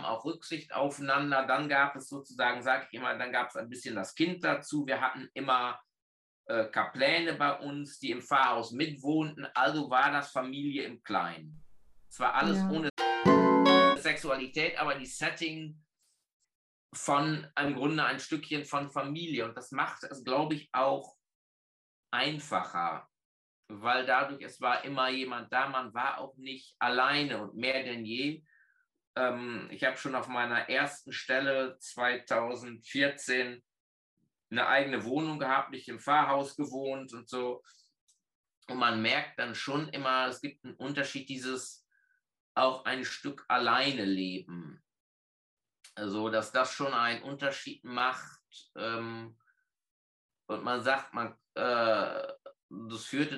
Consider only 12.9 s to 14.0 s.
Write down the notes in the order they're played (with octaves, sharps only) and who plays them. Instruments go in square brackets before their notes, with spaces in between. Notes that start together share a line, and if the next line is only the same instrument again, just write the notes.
[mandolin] F4 A#4 G5
[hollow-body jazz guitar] F#3 A3 A4 [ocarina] C#4 [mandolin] B4 C6
[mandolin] F#4 C6 C#6 [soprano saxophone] C#5